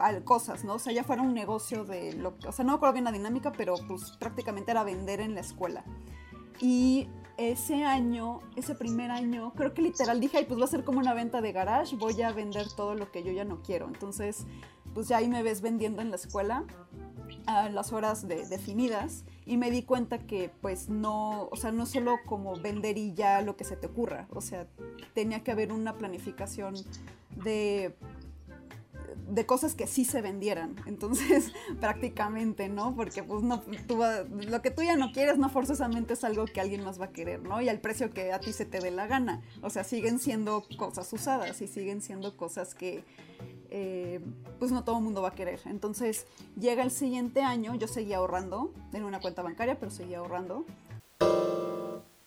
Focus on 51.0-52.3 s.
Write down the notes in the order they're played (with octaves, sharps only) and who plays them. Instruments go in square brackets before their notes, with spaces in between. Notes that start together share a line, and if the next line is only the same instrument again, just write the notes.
[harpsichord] A2 D#3 F3 G3 A3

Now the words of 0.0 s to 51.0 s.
cosas, ¿no? O sea, ya fuera un negocio de lo que, o sea, no me acuerdo bien la dinámica, pero pues prácticamente era vender en la escuela. Y ese año, ese primer año, creo que literal dije, ay, pues va a ser como una venta de garage, voy a vender todo lo que yo ya no quiero. Entonces, pues ya ahí me ves vendiendo en la escuela a las horas de- definidas y me di cuenta que pues no, o sea, no solo como vender y ya lo que se te ocurra, o sea, tenía que haber una planificación de de cosas que sí se vendieran. Entonces, prácticamente, ¿no? Porque pues no, tú lo que tú ya no quieres no forzosamente es algo que alguien más va a querer, ¿no? Y al precio que a ti se te dé la gana. O sea, siguen siendo cosas usadas y siguen siendo cosas que eh, pues no todo el mundo va a querer. Entonces, llega el siguiente año, yo seguía ahorrando en una cuenta bancaria, pero seguía ahorrando.